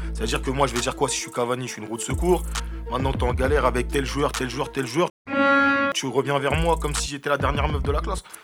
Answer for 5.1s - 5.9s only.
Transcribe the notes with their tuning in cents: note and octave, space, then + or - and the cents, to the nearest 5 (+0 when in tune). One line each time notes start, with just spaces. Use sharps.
C#4 +5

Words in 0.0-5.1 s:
C'est-à-dire que moi, je vais dire quoi si je suis Cavani Je suis une roue de secours. Maintenant, tu es en galère avec tel joueur, tel joueur, tel joueur.